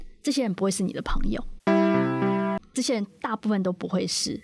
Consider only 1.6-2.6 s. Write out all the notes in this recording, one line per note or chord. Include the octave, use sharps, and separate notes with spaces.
G3 E4
C3
G3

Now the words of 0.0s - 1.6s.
这些人不会是你的朋友。